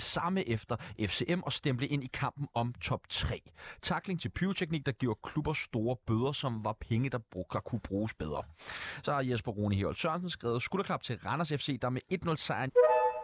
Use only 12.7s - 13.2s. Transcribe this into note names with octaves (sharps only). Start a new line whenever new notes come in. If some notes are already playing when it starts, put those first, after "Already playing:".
B4
D#5
A5